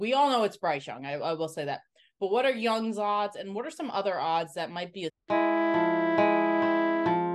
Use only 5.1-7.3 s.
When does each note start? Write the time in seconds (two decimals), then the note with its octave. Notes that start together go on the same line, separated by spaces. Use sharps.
5.30 G#3 E4
5.74 F3
6.18 G#3
6.62 C4
7.06 F3